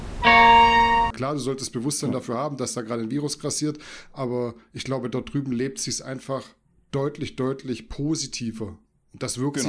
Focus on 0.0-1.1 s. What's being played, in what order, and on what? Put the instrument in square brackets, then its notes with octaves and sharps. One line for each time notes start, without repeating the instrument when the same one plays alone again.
[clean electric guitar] A#3 C#5 [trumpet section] A#5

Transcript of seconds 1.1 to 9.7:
Klar, du solltest Bewusstsein ja. dafür haben, dass da gerade ein Virus grassiert, aber ich glaube, dort drüben lebt sich einfach deutlich, deutlich positiver. Und das wirkt genau.